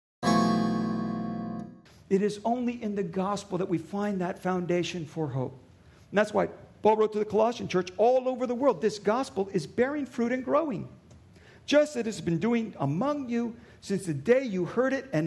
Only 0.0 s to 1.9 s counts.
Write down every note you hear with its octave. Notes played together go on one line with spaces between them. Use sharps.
B1 E3 F3 A3 G#5 C#6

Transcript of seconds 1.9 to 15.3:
It is only in the gospel that we find that foundation for hope. And that's why Paul wrote to the Colossian church all over the world this gospel is bearing fruit and growing, just as it has been doing among you since the day you heard it and